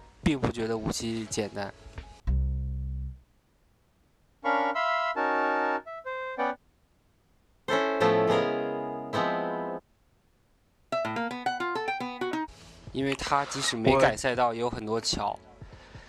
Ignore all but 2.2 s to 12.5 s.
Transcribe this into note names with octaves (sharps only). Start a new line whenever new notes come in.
C2
C#4 D4 A#4 F5 B5 C#6
E5 F5 B5 C6 E6
C#4 D#4 F#4 A#4 A5
E5
C5
B3 C#4 B4 D5 F#5 G5
C#4 E4 A4 C5
A2 F3 A3 B3 E4
C#3 G#3 B3 G#4 A#4
F3 G#3 B3 C4 E4
E5
A2
A#3
B3
F#5
F4
A4
G5
B3
F#4
D#4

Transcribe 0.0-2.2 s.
并不觉得无锡简单，